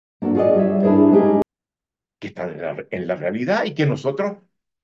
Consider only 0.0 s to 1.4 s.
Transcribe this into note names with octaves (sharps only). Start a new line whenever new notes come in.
A#3 D4 F#4 A4
F4 F#4 G#4 C5 D5 D#5
G3 C#5 E5
D4 E4 G#4 A#4 C5
G#3 C#4 D#4 G4 G#4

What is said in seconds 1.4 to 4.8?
que están en la, realidad y que nosotros,